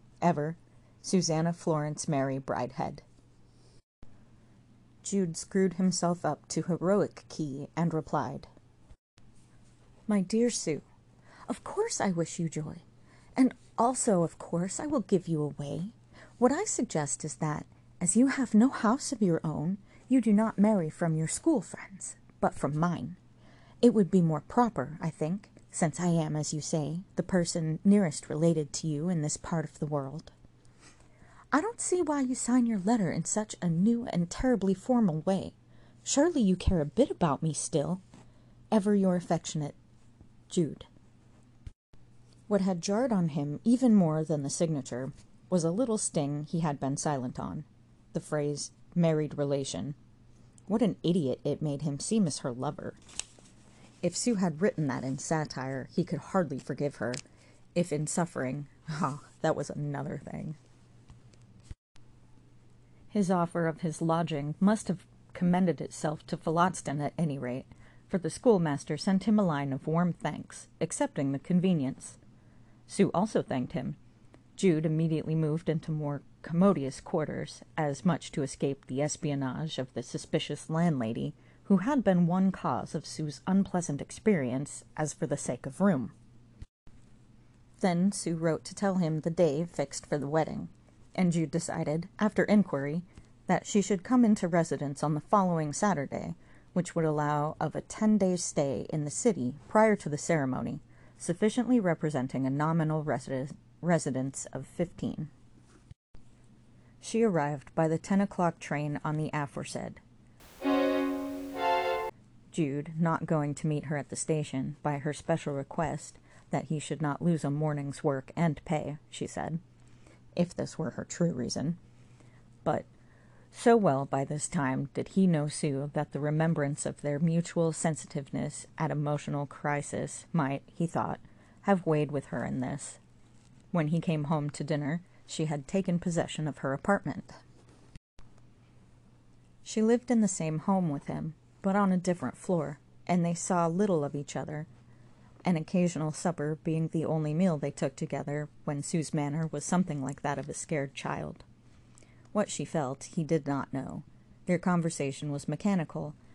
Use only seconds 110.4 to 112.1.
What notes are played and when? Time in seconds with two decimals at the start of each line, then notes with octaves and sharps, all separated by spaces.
110.62 C#4 F#4 C5 D#5
111.54 F#4 A4 C5 F5 A5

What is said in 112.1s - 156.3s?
Jude, not going to meet her at the station, by her special request that he should not lose a morning's work and pay, she said, if this were her true reason. But so well by this time did he know Sue that the remembrance of their mutual sensitiveness at emotional crisis might, he thought, have weighed with her in this. When he came home to dinner, she had taken possession of her apartment. She lived in the same home with him, but on a different floor, and they saw little of each other, an occasional supper being the only meal they took together when Sue's manner was something like that of a scared child. What she felt, he did not know. Their conversation was mechanical,